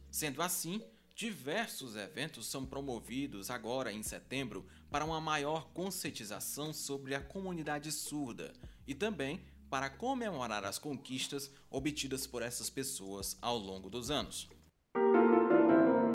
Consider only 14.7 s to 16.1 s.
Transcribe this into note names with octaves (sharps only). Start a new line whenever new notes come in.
A#3 G4 A#4
A#3 F4 A4
A#3 F4 A4
E3 D4 F4
A1 C4 E4
A#3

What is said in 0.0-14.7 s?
Sendo assim, diversos eventos são promovidos agora em setembro para uma maior conscientização sobre a comunidade surda e também para comemorar as conquistas obtidas por essas pessoas ao longo dos anos.